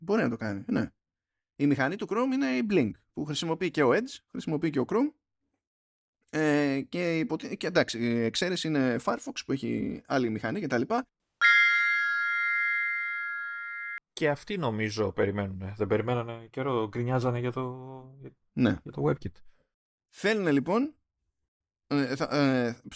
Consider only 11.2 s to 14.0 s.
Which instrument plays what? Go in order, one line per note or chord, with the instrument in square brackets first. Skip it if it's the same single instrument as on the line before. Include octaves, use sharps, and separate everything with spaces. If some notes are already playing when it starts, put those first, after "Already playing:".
[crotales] F6 G#6 A#6 C7